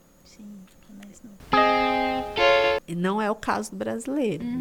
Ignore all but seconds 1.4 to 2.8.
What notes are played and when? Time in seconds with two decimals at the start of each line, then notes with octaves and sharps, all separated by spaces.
1.53 C4 G#4 D#5
2.38 F4 A4 C#5